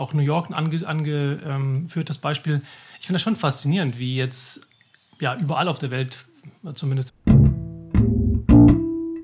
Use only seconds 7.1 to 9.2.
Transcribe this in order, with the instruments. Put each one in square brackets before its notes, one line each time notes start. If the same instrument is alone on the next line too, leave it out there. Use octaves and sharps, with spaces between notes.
[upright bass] C#2 A2
E3
D1 G1
A#1 D4
E4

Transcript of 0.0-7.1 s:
auch New York angeführt, ange, ähm, das Beispiel. Ich finde das schon faszinierend, wie jetzt ja, überall auf der Welt, zumindest